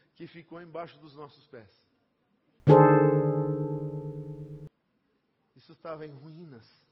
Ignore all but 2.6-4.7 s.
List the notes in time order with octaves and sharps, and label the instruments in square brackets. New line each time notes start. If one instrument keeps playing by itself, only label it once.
[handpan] D3 D#3 D4 G#4 A4 C5